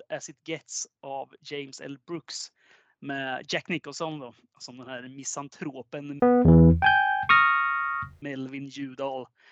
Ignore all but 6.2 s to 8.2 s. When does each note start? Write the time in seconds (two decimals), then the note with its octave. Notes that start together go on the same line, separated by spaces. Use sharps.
6.22 B3
6.45 E2 E3
6.82 G5 G#5 G6
7.29 C#6 D#6 F6 A#6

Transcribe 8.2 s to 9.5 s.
Melvin Judal.